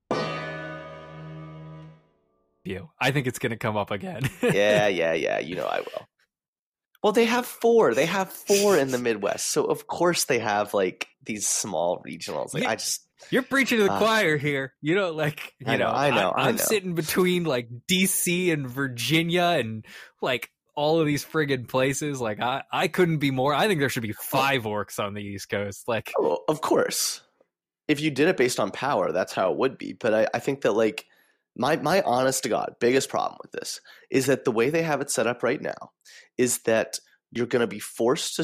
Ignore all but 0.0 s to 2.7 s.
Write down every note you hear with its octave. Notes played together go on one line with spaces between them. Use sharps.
D#2 B3 D#5 D6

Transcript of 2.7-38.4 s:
you. I think it's going to come up again. yeah, yeah, yeah. You know I will. Well, they have four. They have four in the Midwest. So of course they have like these small regionals. Like I just you're preaching to the uh, choir here. You know, like you I know, know, I know. I, am sitting between like DC and Virginia, and like all of these friggin' places. Like I, I couldn't be more. I think there should be five ORCS on the East Coast. Like, oh, of course, if you did it based on power, that's how it would be. But I, I think that like my my honest to God biggest problem with this is that the way they have it set up right now is that you're going to be forced to